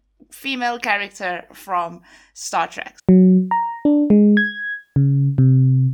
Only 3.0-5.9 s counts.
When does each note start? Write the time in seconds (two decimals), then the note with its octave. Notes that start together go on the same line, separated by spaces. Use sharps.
3.09 F#3
3.51 A#5
3.85 D4
4.10 G#3
4.37 G#6
4.96 C#3
5.38 C3